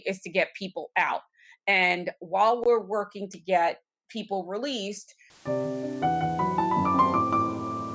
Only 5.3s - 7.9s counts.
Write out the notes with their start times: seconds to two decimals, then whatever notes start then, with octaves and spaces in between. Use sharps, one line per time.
5.45 C3 D5
5.65 C3
5.83 D4
6.01 E2 F#5
6.21 E2 F#5
6.39 F#3 B5
6.58 E4 A5
6.71 B5
6.77 F#2
6.85 D6
6.94 C4 C6
7.13 A2 D6
7.32 A2 D6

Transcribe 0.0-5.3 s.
Is to get people out. And while we're working to get people released,